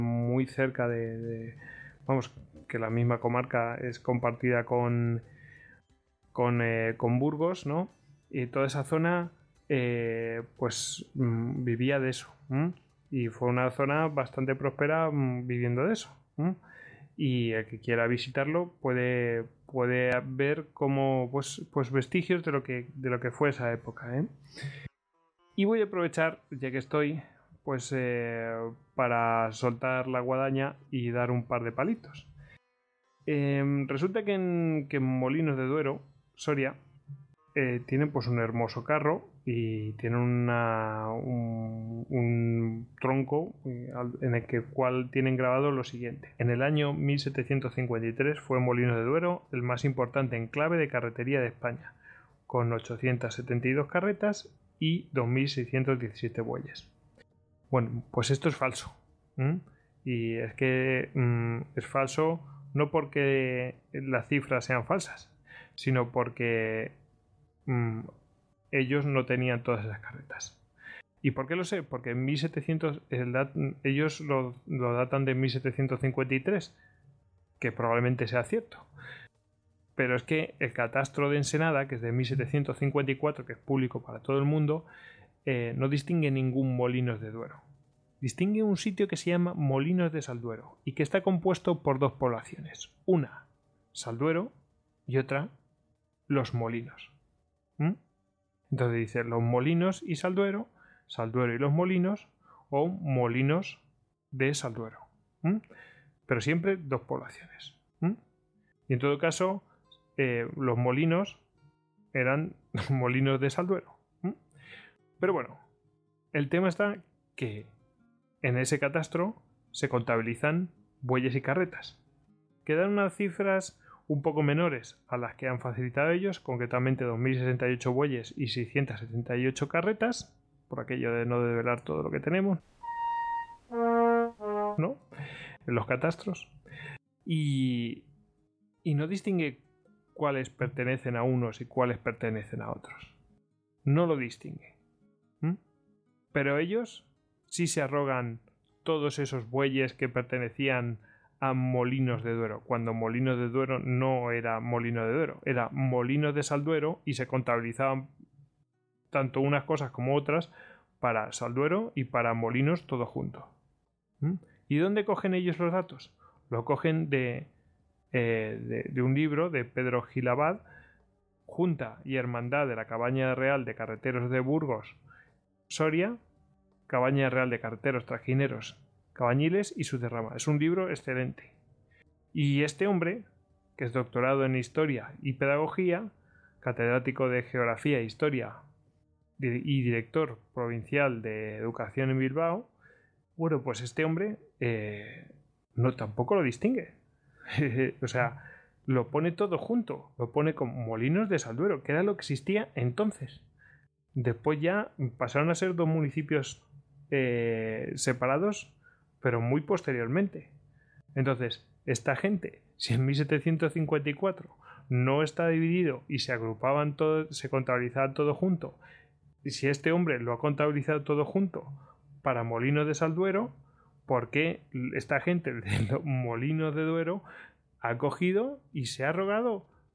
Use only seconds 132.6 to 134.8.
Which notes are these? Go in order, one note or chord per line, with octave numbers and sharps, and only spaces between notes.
A#5
A#3
G#3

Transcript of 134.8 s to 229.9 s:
¿no? En los catastros. Y, y no distingue cuáles pertenecen a unos y cuáles pertenecen a otros. No lo distingue. Pero ellos sí se arrogan todos esos bueyes que pertenecían a Molinos de Duero, cuando Molinos de Duero no era Molino de Duero, era Molino de Salduero y se contabilizaban tanto unas cosas como otras para Salduero y para Molinos todo junto. ¿Mm? ¿Y dónde cogen ellos los datos? Lo cogen de, eh, de, un libro de Pedro Gilabad, Junta y Hermandad de la Cabaña Real de Carreteros de Burgos, Soria, Cabaña Real de Carreteros Trajineros Cabañiles y su derrama. Es un libro excelente. Y este hombre, que es doctorado en Historia y Pedagogía, catedrático de Geografía e Historia y director provincial de Educación en Bilbao, bueno, pues este hombre eh, no tampoco lo distingue. o sea, lo pone todo junto, lo pone como molinos de Salduero, que era lo que existía entonces. Después ya pasaron a ser dos municipios eh, separados pero muy posteriormente. Entonces, esta gente, si en 1754 no está dividido y se agrupaban todo, se contabilizaban todo junto, y si este hombre lo ha contabilizado todo junto para Molino de Salduero, ¿por qué esta gente del Molino de Duero ha cogido y se ha rogado